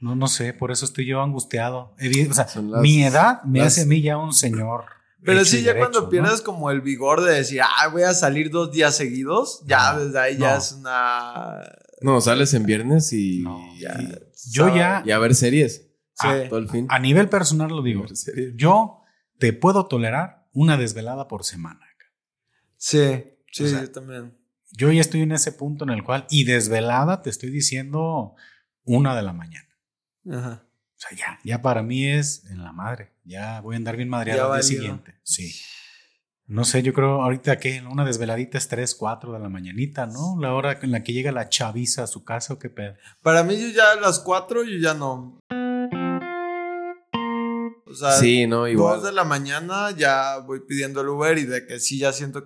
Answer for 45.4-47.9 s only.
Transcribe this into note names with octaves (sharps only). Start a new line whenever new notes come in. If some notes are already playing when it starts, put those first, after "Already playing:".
B3
F3 C4
F4
A#3 A#5 C6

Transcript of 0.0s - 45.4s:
no, no sé, por eso estoy yo angustiado. Evi- O sea, Son las- mi edad me las- hace a mí ya un señor. Pero sí, ya derecho, cuando ¿no? pierdes como el vigor de decir, ah, voy a salir dos días seguidos, ya No, desde ahí ya es una. No, sales en viernes y, No, Ya, y, Yo ya, y a ver series. Sí. Ah, Todo el fin. a nivel personal lo digo, A yo te puedo tolerar una desvelada por semana. Sí, sí, O sea, yo también. Yo ya estoy en ese punto en el cual, y desvelada te estoy diciendo una de la mañana. Ajá. O sea, ya, ya para mí es en la madre. Ya voy a andar bien madreado al día siguiente. Sí. No sé, yo creo ahorita que una desveladita es 3, 4 de la mañanita, ¿no? La hora en la que llega la chaviza a su casa o qué pedo. Para mí, yo ya a las cuatro, yo ya no.